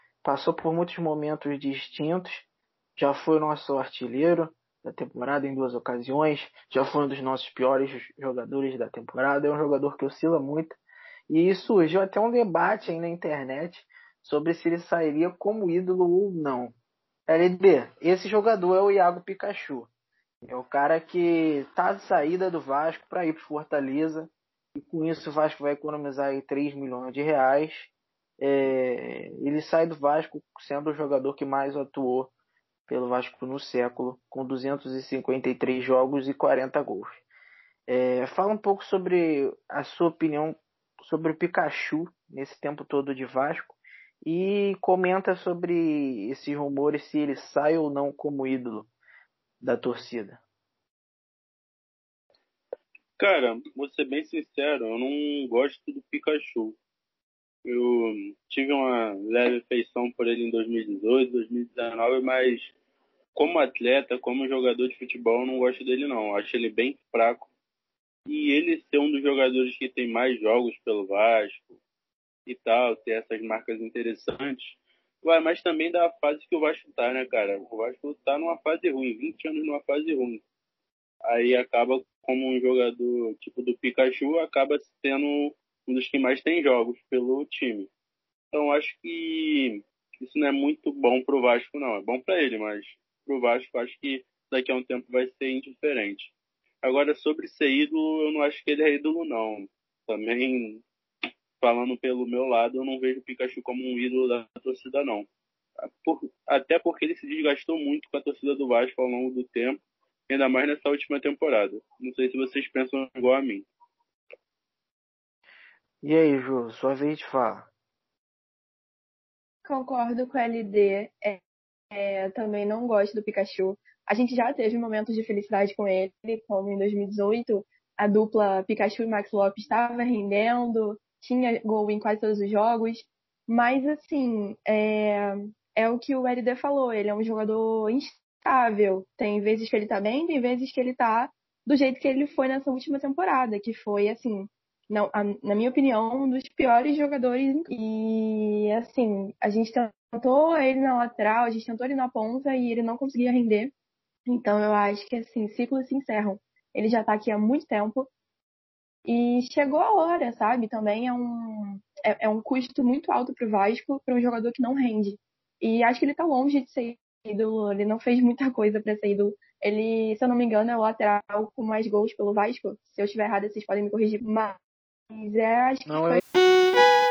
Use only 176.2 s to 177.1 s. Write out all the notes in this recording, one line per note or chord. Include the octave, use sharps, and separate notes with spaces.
F#4
B4 G#5